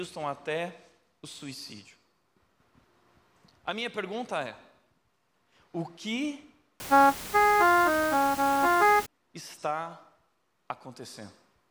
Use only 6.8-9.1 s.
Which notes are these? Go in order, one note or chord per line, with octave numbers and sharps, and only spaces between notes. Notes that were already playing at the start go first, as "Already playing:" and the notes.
C#4
G#4
F4
D#4
C#4
C#4
F4
G#4